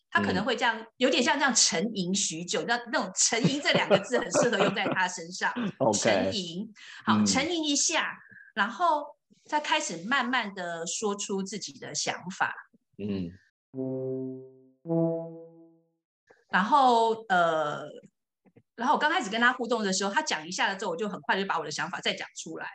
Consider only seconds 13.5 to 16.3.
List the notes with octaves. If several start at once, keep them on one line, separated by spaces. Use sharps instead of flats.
C3
E3